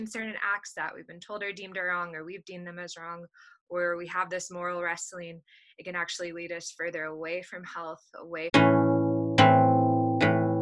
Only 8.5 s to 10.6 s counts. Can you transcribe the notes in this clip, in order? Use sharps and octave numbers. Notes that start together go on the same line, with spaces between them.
A2 E3 C#4
A2 E3 C4
A2 E3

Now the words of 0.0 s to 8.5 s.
in certain acts that we've been told are deemed are wrong or we've deemed them as wrong or we have this moral wrestling it can actually lead us further away from health away